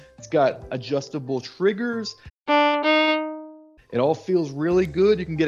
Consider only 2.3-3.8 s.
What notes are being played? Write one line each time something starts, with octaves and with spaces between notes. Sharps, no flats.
D4
D#4